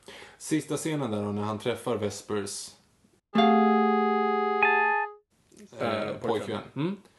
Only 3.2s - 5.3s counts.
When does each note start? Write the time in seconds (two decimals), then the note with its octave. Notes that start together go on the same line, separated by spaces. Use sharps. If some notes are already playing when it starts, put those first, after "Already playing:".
3.35 A3 G4 G#4 F5 F#5
4.63 G#5 A5